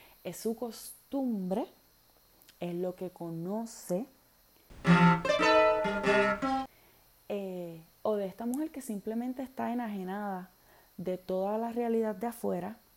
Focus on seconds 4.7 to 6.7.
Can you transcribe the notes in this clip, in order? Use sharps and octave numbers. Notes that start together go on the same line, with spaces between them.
C3 E3 F3
C5 D5
D#4 A4 B4
G3
C3 G3
C4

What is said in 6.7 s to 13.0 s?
eh, o de esta mujer que simplemente está enajenada de toda la realidad de afuera